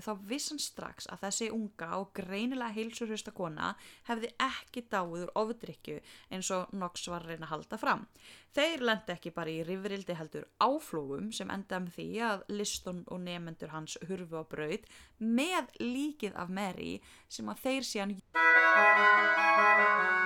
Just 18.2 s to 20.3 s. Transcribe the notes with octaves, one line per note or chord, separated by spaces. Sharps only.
E4 B4 E5
E4 C#5 F#5
G#3 E5 G#5
G#3 F#5 B5
E4 F#5 B5
B5
E4 G#5 C#6
G#3 E5 G#5
G#3 C#5 F#5
F#3 C#5 F#5